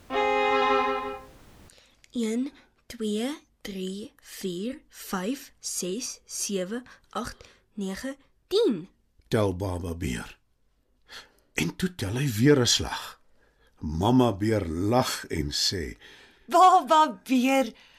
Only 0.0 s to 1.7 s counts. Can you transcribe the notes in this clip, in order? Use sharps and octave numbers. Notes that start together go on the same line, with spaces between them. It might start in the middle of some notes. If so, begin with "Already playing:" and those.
C4 G#4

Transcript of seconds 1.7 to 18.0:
1 2 3 4 5 6 7 8 9 10 tel baba beer. En toe tel hy weer 'n slag. Mamma beer lag en sê: Baba beer,